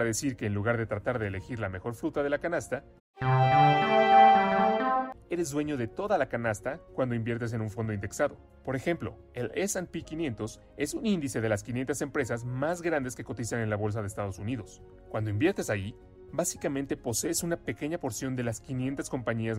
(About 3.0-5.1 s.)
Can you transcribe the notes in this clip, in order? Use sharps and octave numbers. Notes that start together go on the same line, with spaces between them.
C3 G4 E5 G5
D3
A3
A3
G3
G3
A3
C4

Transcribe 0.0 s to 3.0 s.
decir que en lugar de tratar de elegir la mejor fruta de la canasta,